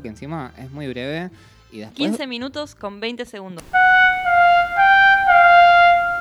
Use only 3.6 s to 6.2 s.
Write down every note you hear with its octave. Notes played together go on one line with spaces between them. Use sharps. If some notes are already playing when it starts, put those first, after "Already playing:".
F#5
F5
G5
F5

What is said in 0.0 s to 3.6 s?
que encima es muy breve. Y después 15 minutos con 20 segundos.